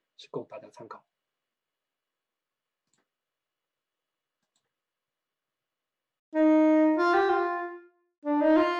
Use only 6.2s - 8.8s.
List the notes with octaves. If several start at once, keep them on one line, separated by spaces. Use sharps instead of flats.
D#4
F4
G4
F4
D4
D#4
F4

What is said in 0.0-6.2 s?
是供大家参考。